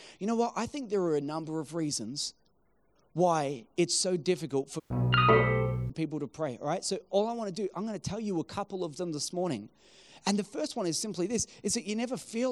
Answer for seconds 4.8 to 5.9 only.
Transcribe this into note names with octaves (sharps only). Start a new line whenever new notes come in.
B1 B2
D#6 F6
A2 G4 A4 C5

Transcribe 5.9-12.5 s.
people to pray, all right? So, all I want to do, I'm going to tell you a couple of them this morning. And the first one is simply this is that you never feel